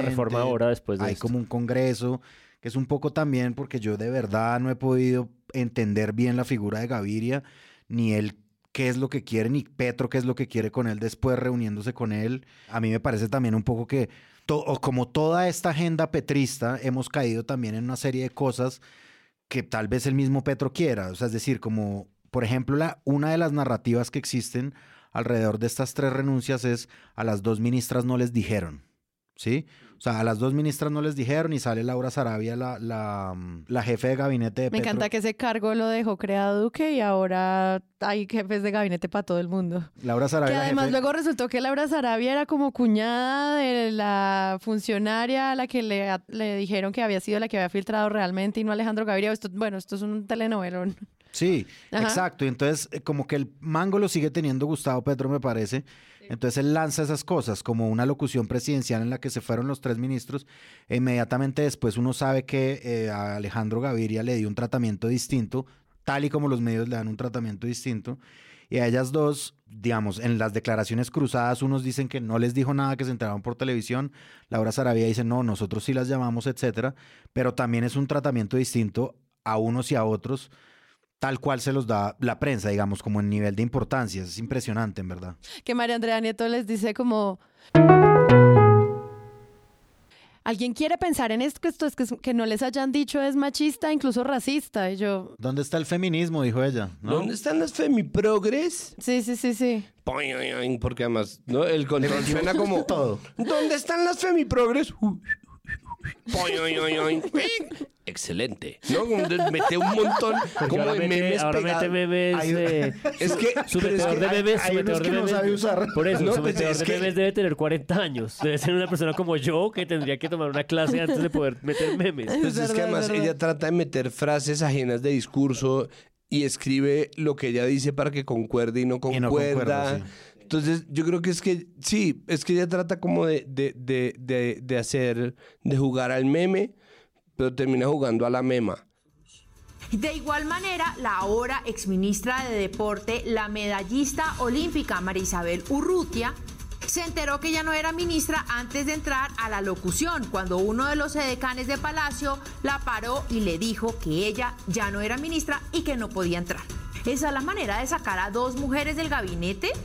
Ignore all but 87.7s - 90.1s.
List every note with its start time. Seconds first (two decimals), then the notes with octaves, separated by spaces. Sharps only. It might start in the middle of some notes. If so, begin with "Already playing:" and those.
87.75 D#3 E4
87.89 F#4
88.02 G#4
88.15 B4
88.29 B2 B4
88.56 A2 G#4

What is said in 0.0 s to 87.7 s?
gente, reforma ahora después de Hay esto? como un congreso, que es un poco también porque yo de verdad no he podido entender bien la figura de Gaviria, ni él qué es lo que quiere, ni Petro qué es lo que quiere con él después reuniéndose con él. A mí me parece también un poco que, o como toda esta agenda petrista, hemos caído también en una serie de cosas que tal vez el mismo Petro quiera. O sea, es decir, como, por ejemplo, la, una de las narrativas que existen alrededor de estas tres renuncias es a las dos ministras no les dijeron. ¿sí? O sea, a las dos ministras no les dijeron y sale Laura Sarabia, la, la, la jefe de gabinete de Me encanta que ese cargo lo dejó creado Duque y ahora hay jefes de gabinete para todo el mundo. Laura Sarabia. Que además luego resultó que Laura Sarabia era como cuñada de la funcionaria a la que le, le dijeron que había sido la que había filtrado realmente y no Alejandro Gaviria. Esto, bueno, esto es un telenovelón. Sí, exacto. Y entonces, eh, como que el mango lo sigue teniendo Gustavo Petro, me parece. Entonces él lanza esas cosas como una locución presidencial en la que se fueron los tres ministros. E inmediatamente después uno sabe que eh, a Alejandro Gaviria le dio un tratamiento distinto, tal y como los medios le dan un tratamiento distinto. Y a ellas dos, digamos, en las declaraciones cruzadas, unos dicen que no les dijo nada, que se enteraron por televisión. Laura Sarabia dice, no, nosotros sí las llamamos, etcétera. Pero también es un tratamiento distinto a unos y a otros tal cual se los da la prensa, digamos, como en nivel de importancia. Es impresionante, en verdad. Que María Andrea Nieto les dice como...